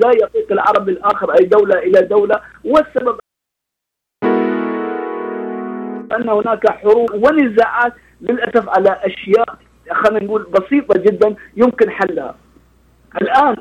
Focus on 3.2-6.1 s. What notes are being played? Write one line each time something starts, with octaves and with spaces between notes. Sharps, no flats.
G#3 B3 E4 F#4 A4 A#4